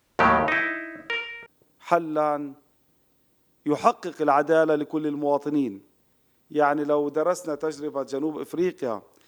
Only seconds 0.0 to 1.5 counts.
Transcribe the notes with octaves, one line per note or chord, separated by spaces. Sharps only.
D#2 A2 D#3 F#3 G4
D#4 E4
A#4